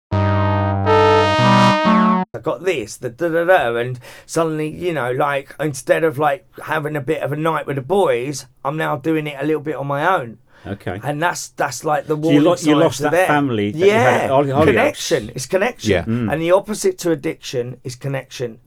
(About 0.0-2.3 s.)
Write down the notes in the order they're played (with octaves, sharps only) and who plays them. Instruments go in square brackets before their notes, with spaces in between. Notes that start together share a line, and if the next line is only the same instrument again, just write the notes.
[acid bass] G2 [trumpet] D#4
[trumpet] D#4 [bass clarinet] A4
[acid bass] B2 [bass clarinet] G3
[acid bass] F#3 [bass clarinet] A3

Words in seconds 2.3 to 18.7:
I got this, the da da da, and suddenly you know, like instead of like having a bit of a night with the boys, I'm now doing it a little bit on my own. Okay. And that's that's like the you warning lo- you lost are that there. family that you had yeah, at Holly- Hollyoaks. connection. It's connection. Yeah. Mm. And the opposite to addiction is connection.